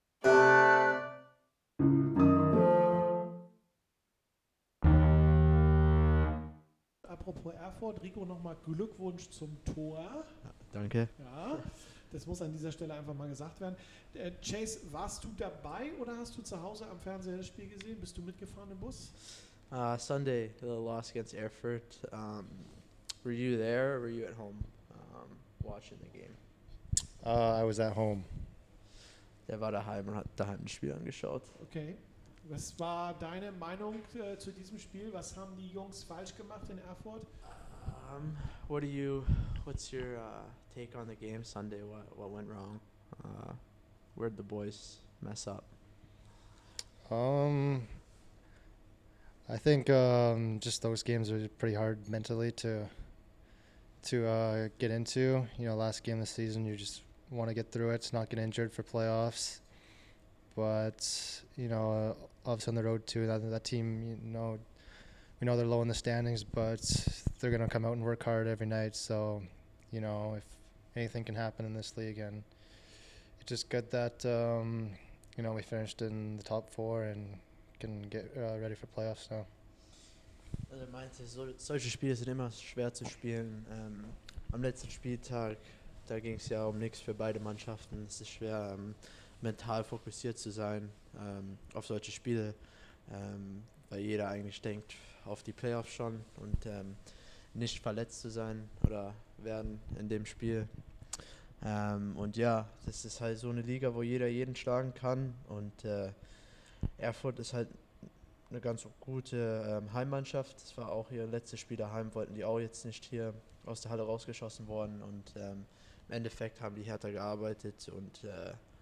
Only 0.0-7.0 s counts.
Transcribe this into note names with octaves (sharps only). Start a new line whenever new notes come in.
C3 A3 D5 F#6
C#2 A2
F#2 D#3 D#6
F3 A3
D#2 D#3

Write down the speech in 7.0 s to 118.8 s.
Apropos Erfurt, Rico nochmal Glückwunsch zum Tor. Ja, danke. Ja, das muss an dieser Stelle einfach mal gesagt werden. Äh, Chase, warst du dabei oder hast du zu Hause am Fernseher das Spiel gesehen? Bist du mitgefahren im Bus? Uh, Sunday, the loss against Erfurt. Um, were you there or were you at home um, watching the game? Uh, I was at home. Der war daheim und hat daheim das Spiel angeschaut. Okay. Was war deine Meinung äh, zu diesem Spiel? Was haben die Jungs falsch gemacht in Erfurt? Um, what do you? What's your uh, take on the game Sunday? What what went wrong? Uh, where'd the boys mess up? Um, I think um, just those games are pretty hard mentally to to uh, get into. You know, last game of the season, you just want to get through it, not get injured for playoffs. But you know, uh, obviously on the road too, that that team, you know, we know they're low in the standings, but they're gonna come out and work hard every night. So, you know, if anything can happen in this league, and it's just good that um, you know we finished in the top four and can get uh, ready for playoffs now. Also er meinte, so, solche Spiele sind immer schwer zu spielen. Ähm, am letzten Spieltag, da ging es ja um nichts für beide Mannschaften. Es ist schwer, ähm, mental fokussiert zu sein ähm, auf solche Spiele, ähm, weil jeder eigentlich denkt auf die Playoffs schon und ähm, nicht verletzt zu sein oder werden in dem Spiel. Ähm, und ja, das ist halt so eine Liga, wo jeder jeden schlagen kann und äh, Erfurt ist halt eine ganz gute ähm, Heimmannschaft. Das war auch ihr letztes Spiel daheim, wollten die auch jetzt nicht hier aus der Halle rausgeschossen worden. Und ähm, im Endeffekt haben die härter gearbeitet und äh,